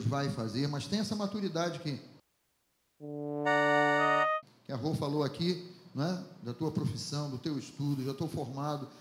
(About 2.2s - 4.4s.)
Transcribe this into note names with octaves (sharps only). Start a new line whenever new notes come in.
D3
D5 F#5 A#5
D#5